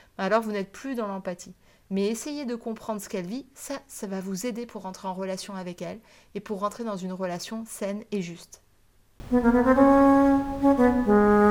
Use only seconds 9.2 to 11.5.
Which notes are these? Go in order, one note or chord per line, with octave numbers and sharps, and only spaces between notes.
B3
A#3
B3
C4
C#4
C#4
B3
G#3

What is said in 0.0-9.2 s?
alors vous n'êtes plus dans l'empathie. Mais essayez de comprendre ce qu'elle vit, ça, ça va vous aider pour rentrer en relation avec elle et pour rentrer dans une relation saine et juste.